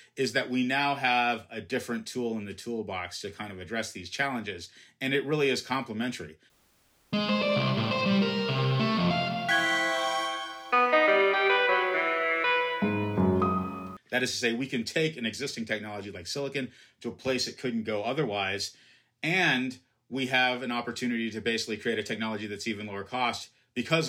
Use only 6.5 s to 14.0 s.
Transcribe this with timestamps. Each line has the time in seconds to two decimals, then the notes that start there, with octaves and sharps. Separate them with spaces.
7.13 G#3
7.29 C5
7.42 D5
7.56 C2
7.77 A2
7.91 C5
8.06 G3
8.22 A#4
8.49 C3
8.80 A3
8.98 F2
9.11 F5
9.49 E4 C5 G5 C#6 F#6 G#6 B6 G7
10.73 B3
10.92 D#4
11.07 G3
11.33 G4
11.49 B4
11.68 F#3
11.94 E3
12.44 B4
12.82 G#2
13.17 F#2
13.42 D#6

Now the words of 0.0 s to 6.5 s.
is that we now have a different tool in the toolbox to kind of address these challenges. And it really is complementary.